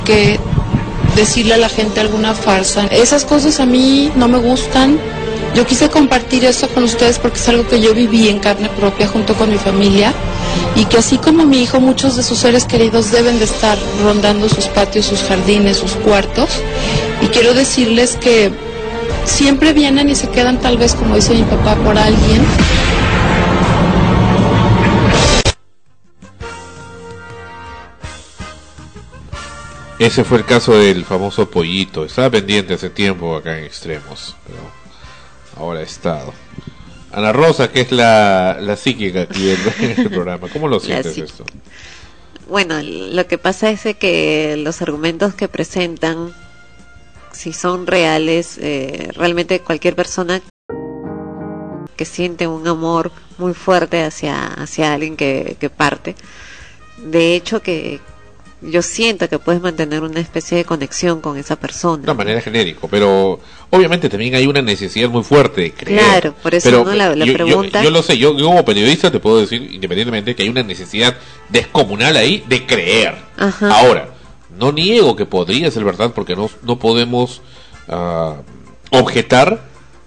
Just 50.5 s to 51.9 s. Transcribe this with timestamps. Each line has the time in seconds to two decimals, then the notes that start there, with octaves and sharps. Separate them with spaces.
50.69 C2 C3 D#3 A#4
51.03 F2 D#3 G#3
51.37 F2 D#3 G#3
51.72 D3 F3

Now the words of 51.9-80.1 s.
que siente un amor muy fuerte hacia, hacia alguien que, que parte, de hecho que yo siento que puedes mantener una especie de conexión con esa persona. De una manera genérico, pero obviamente también hay una necesidad muy fuerte de creer. Claro, por eso, Pero ¿no? La- la yo, pregunta- Yo, lo sé, yo, yo como periodista te puedo decir independientemente que hay una necesidad descomunal ahí de creer. Ajá. Ahora, no niego que podría ser verdad porque no, no podemos ah, objetar